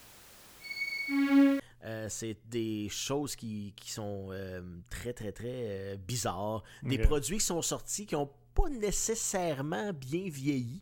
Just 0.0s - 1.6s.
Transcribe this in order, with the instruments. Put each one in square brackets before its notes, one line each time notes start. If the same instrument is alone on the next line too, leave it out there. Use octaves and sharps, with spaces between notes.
[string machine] C#7
C#4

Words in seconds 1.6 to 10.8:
Euh, c'est des choses qui, qui sont euh, très, très, très euh, bizarres. Des produits qui sont sortis qui n'ont pas nécessairement bien vieilli.